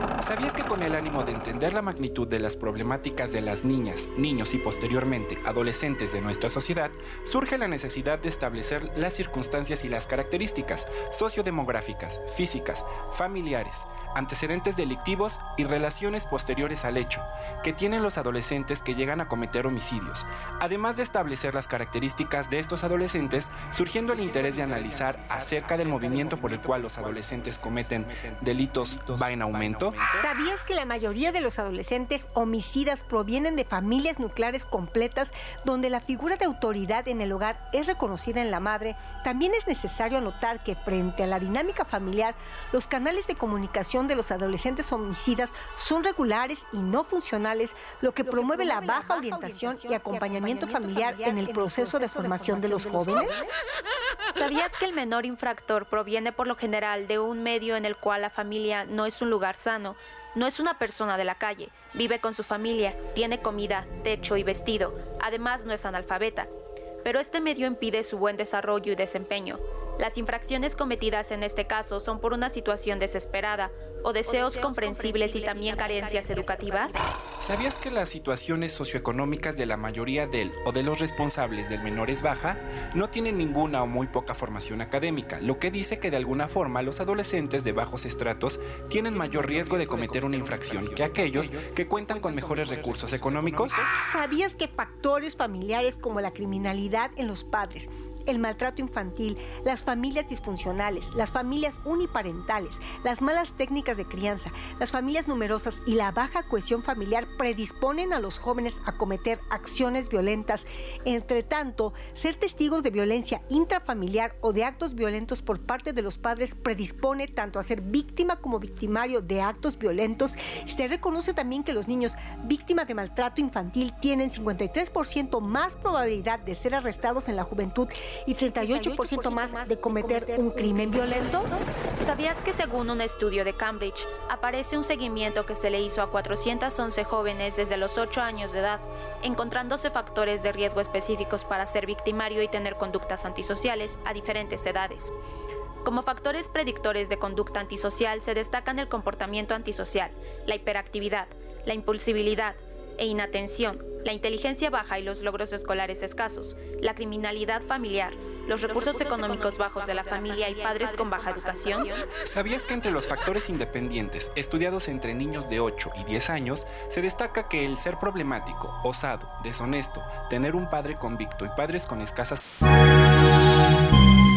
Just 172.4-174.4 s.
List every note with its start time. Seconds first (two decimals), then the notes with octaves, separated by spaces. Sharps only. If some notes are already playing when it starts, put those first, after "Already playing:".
172.61 D2 D#3 F#4 G#5
173.92 C2 C6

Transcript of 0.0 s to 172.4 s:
¿Sabías que con el ánimo de entender la magnitud de las problemáticas de las niñas, niños y posteriormente adolescentes de nuestra sociedad, surge la necesidad de establecer las circunstancias y las características sociodemográficas, físicas, familiares, antecedentes delictivos y relaciones posteriores al hecho que tienen los adolescentes que llegan a cometer homicidios, además de establecer las características de estos adolescentes, surgiendo el interés de analizar acerca del movimiento por el cual los adolescentes cometen delitos va en aumento. ¿Sabías que la mayoría de los adolescentes homicidas provienen de familias nucleares completas donde la figura de autoridad en el hogar es reconocida en la madre? También es necesario anotar que frente a la dinámica familiar, los canales de comunicación de los adolescentes homicidas son regulares y no funcionales, lo que promueve la baja orientación y acompañamiento familiar en el proceso de formación de los jóvenes. ¿Sabías que el menor infractor proviene por lo general de un medio en el cual la familia no es un lugar sano? No es una persona de la calle, vive con su familia, tiene comida, techo y vestido, además no es analfabeta. Pero este medio impide su buen desarrollo y desempeño. Las infracciones cometidas en este caso son por una situación desesperada o deseos, comprensibles y también carencias educativas. ¿Sabías que las situaciones socioeconómicas de la mayoría del o de los responsables del menor es baja? No tienen ninguna o muy poca formación académica, lo que dice que de alguna forma los adolescentes de bajos estratos tienen mayor riesgo de cometer una infracción que aquellos que cuentan con mejores recursos económicos. ¿Sabías que factores familiares como la criminalidad en los padres, el maltrato infantil, las familias disfuncionales, las familias uniparentales, las malas técnicas de crianza, las familias numerosas y la baja cohesión familiar predisponen a los jóvenes a cometer acciones violentas. Entre tanto, ser testigos de violencia intrafamiliar o de actos violentos por parte de los padres predispone tanto a ser víctima como victimario de actos violentos. Se reconoce también que los niños víctimas de maltrato infantil tienen 53% más probabilidad de ser arrestados en la juventud y 38% más de cometer un crimen violento? ¿Sabías que según un estudio de Cambridge, aparece un seguimiento que se le hizo a 411 jóvenes desde los 8 años de edad, encontrándose factores de riesgo específicos para ser victimario y tener conductas antisociales a diferentes edades? Como factores predictores de conducta antisocial se destacan el comportamiento antisocial, la hiperactividad, la impulsibilidad e inatención, la inteligencia baja y los logros escolares escasos, la criminalidad familiar, los recursos económicos bajos de la familia y padres con baja educación? ¿Sabías que entre los factores independientes estudiados entre niños de 8 y 10 años se destaca que el ser problemático, osado, deshonesto, tener un padre convicto y padres con escasas